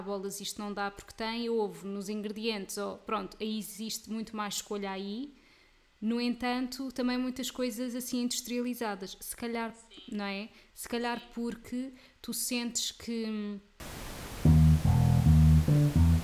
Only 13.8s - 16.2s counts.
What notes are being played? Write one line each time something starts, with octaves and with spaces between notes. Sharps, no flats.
D#2
E1
D#2
D3
E2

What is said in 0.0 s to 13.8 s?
bolas, isto não dá porque tem ovo nos ingredientes, ou pronto, aí existe muito mais escolha aí. No entanto, também muitas coisas assim industrializadas, se calhar, não é? Se calhar porque tu sentes que hum,